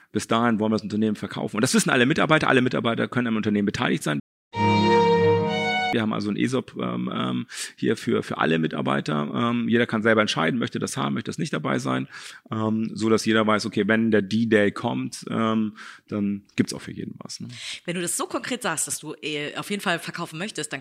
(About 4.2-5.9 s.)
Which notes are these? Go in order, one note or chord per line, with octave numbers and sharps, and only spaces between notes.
G#2 F3 A#4
G#2 D#3
F#5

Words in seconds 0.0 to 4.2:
bis dahin wollen wir das Unternehmen verkaufen. Und das wissen alle Mitarbeiter. Alle Mitarbeiter können am Unternehmen beteiligt sein.